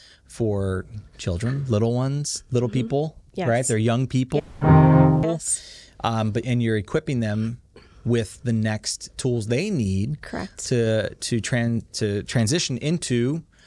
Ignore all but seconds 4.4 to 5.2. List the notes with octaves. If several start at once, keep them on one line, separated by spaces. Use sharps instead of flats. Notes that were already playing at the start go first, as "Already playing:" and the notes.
F2 C3 D#3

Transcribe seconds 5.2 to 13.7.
Yes. Um, but and you're equipping them with the next tools they need Correct. to to tran to transition into